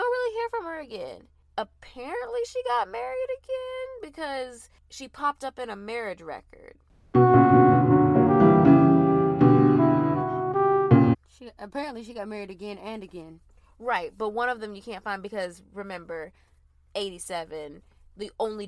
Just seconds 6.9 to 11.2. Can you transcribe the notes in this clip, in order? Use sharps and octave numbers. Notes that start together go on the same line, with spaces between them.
B2 F#4
A#2 C#3
B2 D3
B2 D3
D3 F#3 F#4
F#3 A#3
G4
E3 G3
C#3 E3 G4
B2 D3 G4
E4
F#4
G4
A#2 C#3